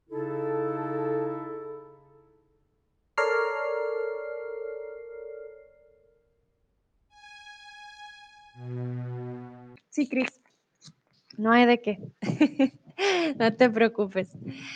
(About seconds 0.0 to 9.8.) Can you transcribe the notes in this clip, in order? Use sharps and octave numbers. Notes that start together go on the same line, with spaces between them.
C#3 D#4 E4 A4
A4 A#4 C#5 D5 F6 C7
G#5
B2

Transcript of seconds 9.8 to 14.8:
Sí, Chris. No hay de qué. no te preocupes